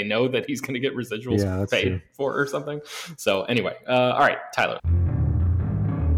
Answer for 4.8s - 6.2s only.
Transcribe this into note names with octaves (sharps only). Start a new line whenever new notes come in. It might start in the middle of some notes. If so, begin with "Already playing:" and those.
F1 F2
D#1 G#2 D3
A#1 F2
G#2 D#3 G3
D#3 C#4
D#2 C#4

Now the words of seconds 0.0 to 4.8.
know that he's going to get residuals yeah, paid true. for or something. So anyway, uh, all right, Tyler,